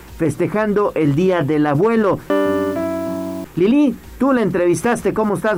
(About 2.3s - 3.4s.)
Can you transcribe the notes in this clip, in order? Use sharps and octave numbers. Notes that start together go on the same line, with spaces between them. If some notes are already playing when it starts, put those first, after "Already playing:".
Already playing: G3 D4
F#2
F#2 E4
F#2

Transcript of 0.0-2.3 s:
festejando el Día del Abuelo.